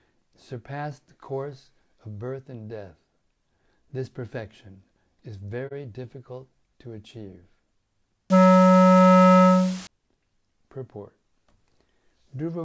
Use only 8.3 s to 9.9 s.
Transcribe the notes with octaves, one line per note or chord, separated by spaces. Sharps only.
F#3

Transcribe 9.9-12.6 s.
Purport Dhruva